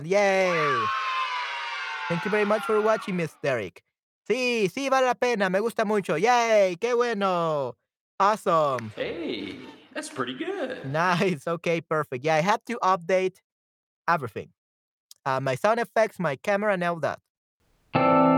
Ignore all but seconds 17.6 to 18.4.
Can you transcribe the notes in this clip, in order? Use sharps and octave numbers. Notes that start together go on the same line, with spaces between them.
E3 C4 A4 D5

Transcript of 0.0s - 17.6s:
Yay. Thank you very much for watching, Miss Derek. Sí, sí, vale la pena. Me gusta mucho. Yay, qué bueno. Awesome. Hey, that's pretty good. Nice. Okay, perfect. Yeah, I had to update everything. Uh, my sound effects, my camera, and all that.